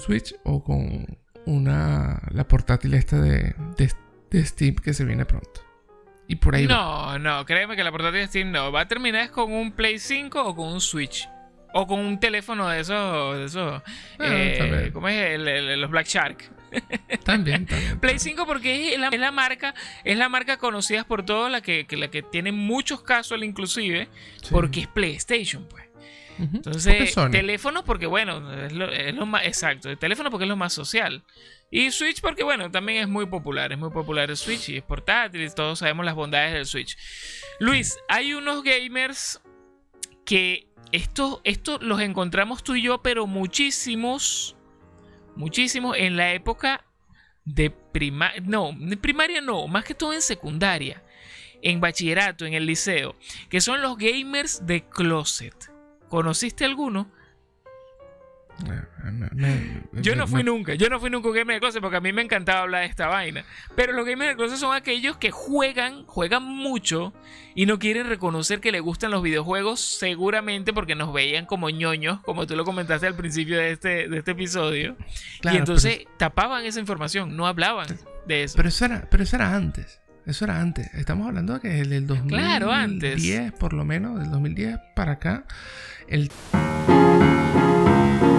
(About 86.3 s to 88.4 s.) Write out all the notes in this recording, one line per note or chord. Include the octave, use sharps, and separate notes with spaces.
D#2
C#3 F3 C#4 G#4
D#2
C#3 F3 C#4 G#4
C#2
C#3 F3 A#3 C#4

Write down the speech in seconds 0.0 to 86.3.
Switch o con una la portátil esta de, de, de Steam que se viene pronto. Y por ahí va. No, no, créeme que la portátil de Steam no. Va a terminar es con un Play 5 o con un Switch. O con un teléfono de esos. De esos Ah, eh. ¿Cómo es? El- el- los Black Shark. También, también. Play 5 porque es la, es la marca, es la marca conocida por todos, la que, que- la que tiene muchos casual inclusive, Sí. porque es PlayStation, pues. Entonces, teléfono porque, bueno, es lo, es lo más exacto. El teléfono porque es lo más social. Y Switch porque, bueno, también es muy popular. Es muy popular el Switch y es portátil y todos sabemos las bondades del Switch. Luis, hay unos gamers que estos, estos los encontramos tú y yo, pero muchísimos, muchísimos en la época de primaria. No, de primaria no, más que todo en secundaria. En bachillerato, en el liceo. Que son los gamers de closet. ¿Conociste alguno? Me- Yo no fui nunca, yo no fui nunca un gamer de closet porque a mí me encantaba hablar de esta vaina. Pero los gamers de closet son aquellos que juegan, juegan mucho y no quieren reconocer que les gustan los videojuegos, seguramente porque nos veían como ñoños, como tú lo comentaste al principio de este, de este episodio. Claro, y entonces tapaban esa información, no hablaban de eso. Pero eso era, pero eso era antes. Eso era antes. Estamos hablando de que el 2010, Claro, antes. por lo menos, del 2010 para acá, el